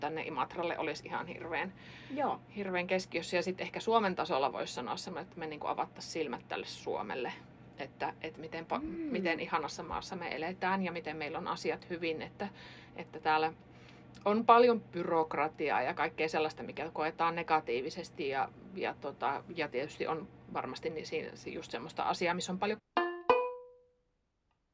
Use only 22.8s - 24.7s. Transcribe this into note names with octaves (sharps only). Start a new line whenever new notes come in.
F4
B4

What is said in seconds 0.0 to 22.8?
tänne Imatralle olisi ihan hirveän, Joo. hirveän keskiössä. Ja sitten ehkä Suomen tasolla voisi sanoa semmoinen, että me niin avattaisiin silmät tälle Suomelle. Että, että miten, Mm. miten ihanassa maassa me eletään ja miten meillä on asiat hyvin. Että, että täällä on paljon byrokratiaa ja kaikkea sellaista, mikä koetaan negatiivisesti. Ja, ja, tota, ja tietysti on varmasti niin siinä, just semmoista asiaa, missä on paljon